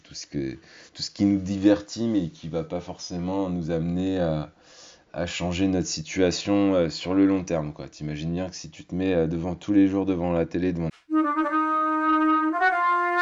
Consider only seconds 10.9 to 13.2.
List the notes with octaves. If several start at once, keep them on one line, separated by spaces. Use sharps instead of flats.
D#4
D4
D#4
D4
D#4
F4
F#4
F4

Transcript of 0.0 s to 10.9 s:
tout ce tout ce qui nous divertit mais qui va pas forcément nous amener à, changer notre situation euh, sur le long terme. T'imagines bien que si tu te mets devant tous les jours devant la télé, devant